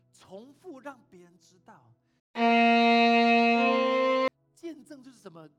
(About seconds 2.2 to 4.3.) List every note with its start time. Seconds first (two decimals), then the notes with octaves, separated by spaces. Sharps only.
2.37 A#3
3.57 C4